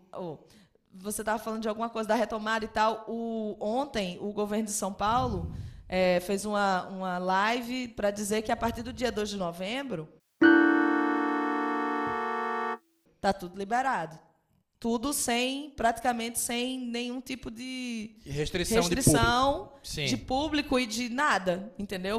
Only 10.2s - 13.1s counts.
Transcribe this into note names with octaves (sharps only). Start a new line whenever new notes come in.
A#3 D4 E4 F#4 A4 F#6 G6